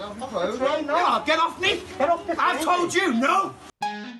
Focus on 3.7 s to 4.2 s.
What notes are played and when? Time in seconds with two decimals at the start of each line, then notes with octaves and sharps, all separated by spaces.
3.82 G#3 G#5
4.04 B3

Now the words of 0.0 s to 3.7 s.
No, get off me! Get off me! I've told you, no!